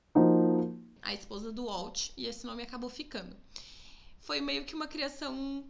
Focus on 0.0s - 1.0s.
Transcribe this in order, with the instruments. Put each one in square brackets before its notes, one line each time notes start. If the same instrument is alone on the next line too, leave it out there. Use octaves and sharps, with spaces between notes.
[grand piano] F3 A#3 D#4 F#4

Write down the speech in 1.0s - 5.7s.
a esposa do Walt, e esse nome acabou ficando. Foi meio que uma criação